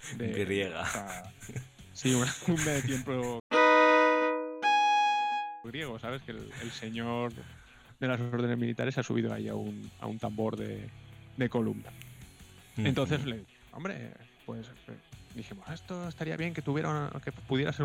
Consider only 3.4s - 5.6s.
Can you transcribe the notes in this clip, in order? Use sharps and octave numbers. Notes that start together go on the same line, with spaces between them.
D#4 B4
G#5